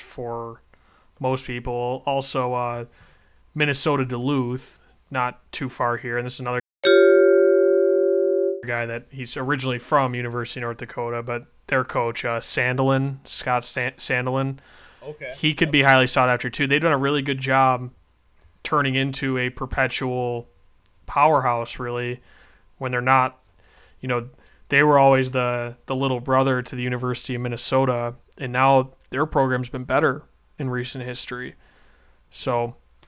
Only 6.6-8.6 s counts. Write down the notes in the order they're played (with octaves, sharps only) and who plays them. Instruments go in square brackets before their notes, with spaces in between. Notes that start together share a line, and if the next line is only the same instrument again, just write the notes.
[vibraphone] F4 G4 C#5